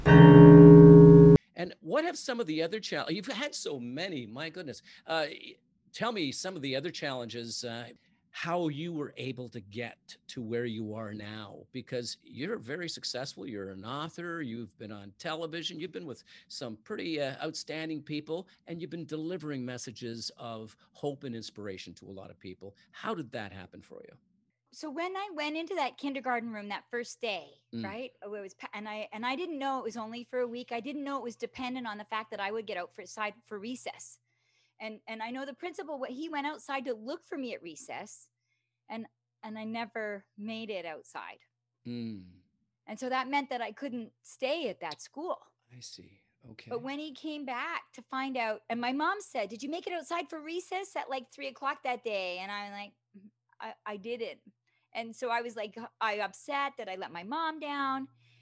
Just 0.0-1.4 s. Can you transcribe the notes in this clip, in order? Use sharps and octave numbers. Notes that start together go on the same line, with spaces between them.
C#2 E3 D4 A#5 G6 A#6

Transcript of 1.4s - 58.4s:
And what have some of the other challenges? You've had so many. My goodness. Uh, tell me some of the other challenges. Uh, how you were able to get to where you are now because you're very successful you're an author you've been on television you've been with some pretty uh, outstanding people and you've been delivering messages of hope and inspiration to a lot of people how did that happen for you so when I went into that kindergarten room that first day, Mm. right? oh, It was, and I and I didn't know it was only for a week. I didn't know it was dependent on the fact that I would get out for side for recess, and and I know the principal. What he went outside to look for me at recess, and and I never made it outside, Mm, and so that meant that I couldn't stay at that school. i see Okay. But when he came back to find out, and my mom said, Did you make it outside for recess at like three o'clock that day? And I'm like, "Mm, I, I didn't. And so I was like, I upset that I let my mom down.